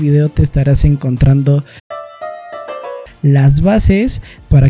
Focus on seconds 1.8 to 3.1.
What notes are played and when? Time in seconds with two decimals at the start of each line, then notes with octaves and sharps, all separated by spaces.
1.90 D5 E5
2.21 D#5 F5
2.52 D5 E5
2.68 C5 D5
2.83 B4 C#5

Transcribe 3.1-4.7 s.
las bases para